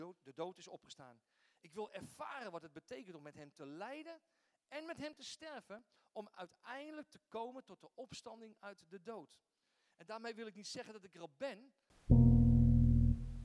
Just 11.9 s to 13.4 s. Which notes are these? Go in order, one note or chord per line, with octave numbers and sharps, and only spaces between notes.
E1 B2 A#3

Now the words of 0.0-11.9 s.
de dood, is opgestaan. Ik wil ervaren wat het betekent om met Hem te lijden en met Hem te sterven, om uiteindelijk te komen tot de opstanding uit de dood. En daarmee wil ik niet zeggen dat ik er al ben